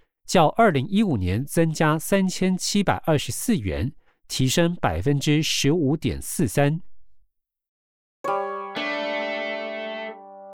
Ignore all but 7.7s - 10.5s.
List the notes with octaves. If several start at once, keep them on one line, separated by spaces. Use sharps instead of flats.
G3 C#5
A3 D4